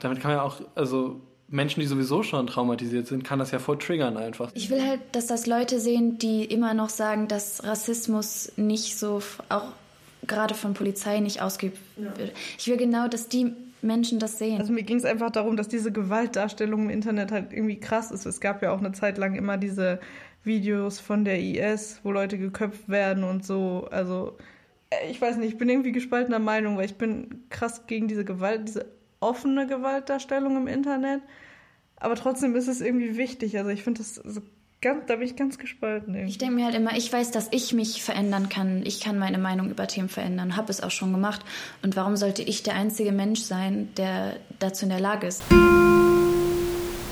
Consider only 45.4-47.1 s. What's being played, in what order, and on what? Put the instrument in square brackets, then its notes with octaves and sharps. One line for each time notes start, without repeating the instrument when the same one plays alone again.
[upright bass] D#3 G#3 [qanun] F4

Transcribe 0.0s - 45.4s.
damit kann man ja auch, also Menschen, die sowieso schon traumatisiert sind, kann das ja voll triggern einfach. Ich will halt, dass das Leute sehen, die immer noch sagen, dass Rassismus nicht so, auch gerade von Polizei nicht ausgeübt wird. Ja. Ich will genau, dass die Menschen das sehen. Also mir ging es einfach darum, dass diese Gewaltdarstellung im Internet halt irgendwie krass ist. Es gab ja auch eine Zeit lang immer diese Videos von der IS, wo Leute geköpft werden und so. Also äh, ich weiß nicht, ich bin irgendwie gespaltener Meinung, weil ich bin krass gegen diese Gewalt, diese offene Gewaltdarstellung im Internet. Aber trotzdem ist es irgendwie wichtig. Also ich finde das so ganz, da bin ich ganz gespalten. Irgendwie. Ich denke mir halt immer, ich weiß, dass ich mich verändern kann. Ich kann meine Meinung über Themen verändern, habe es auch schon gemacht. Und warum sollte ich der einzige Mensch sein, der dazu in der Lage ist?